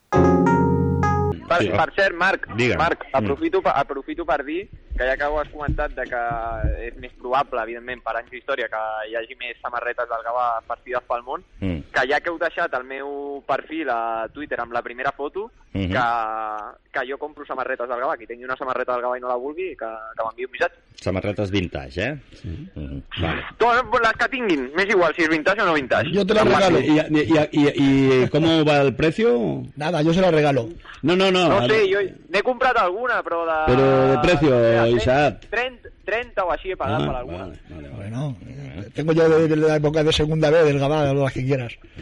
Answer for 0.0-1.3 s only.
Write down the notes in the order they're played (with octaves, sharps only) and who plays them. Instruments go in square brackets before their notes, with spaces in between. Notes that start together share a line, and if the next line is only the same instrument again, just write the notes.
[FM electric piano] F2 C#3 F#3 C4 G#4
G#4
A#4
G#4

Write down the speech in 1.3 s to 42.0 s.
Mm. Per, Sí. per cert, Marc, Digue'm. Marc aprofito, per- aprofito per dir que ja que ho has comentat de que és més probable, evidentment, per anys d'història, que hi hagi més samarretes del Gavà partides pel món, Mm. que ja que heu deixat el meu perfil a Twitter amb la primera foto, Mhm. que, que jo compro samarretes del Gavà, qui tingui una samarreta del Gavà i no la vulgui, que, que m'enviï un missatge. Samarretes vintage, eh? Mm Vale. Totes les que tinguin, m'és igual si és vintage o no vintage. Yo te la regalo. ¿Y, y, y, y- cómo va el precio? Nada, yo se la regalo. No, no, no. No sé, jo n'he comprat alguna, però de... Però de precio, Isaac. 30, 30 o així he pagat Ah, per alguna. vale, vale, vale. Bueno, tengo yo de, de la época de segunda B, del Gabá, de las que quieras.